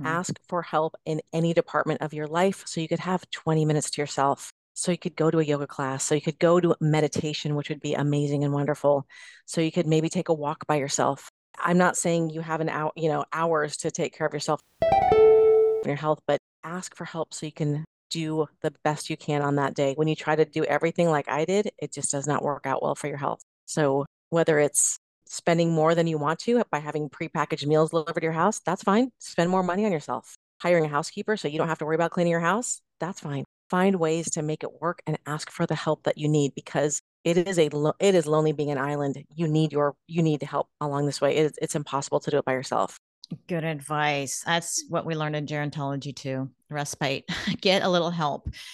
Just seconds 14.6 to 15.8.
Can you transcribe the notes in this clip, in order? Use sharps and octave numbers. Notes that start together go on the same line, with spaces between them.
E5
G5
F#5
A4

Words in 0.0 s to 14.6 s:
Ask for help in any department of your life so you could have 20 minutes to yourself. So you could go to a yoga class. So you could go to meditation, which would be amazing and wonderful. So you could maybe take a walk by yourself. I'm not saying you have an hour, you know, hours to take care of yourself